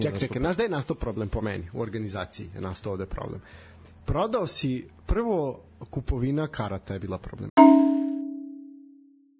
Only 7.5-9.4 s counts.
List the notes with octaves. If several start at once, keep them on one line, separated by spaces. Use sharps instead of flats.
C#4 D#4 E5 A#5